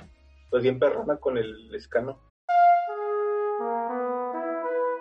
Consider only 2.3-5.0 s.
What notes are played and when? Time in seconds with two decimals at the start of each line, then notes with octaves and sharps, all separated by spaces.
2.49 F5
2.89 G#4
3.60 A#3
3.89 B3
4.33 E4
4.64 B4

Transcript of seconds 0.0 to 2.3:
pues bien perrona con el escano.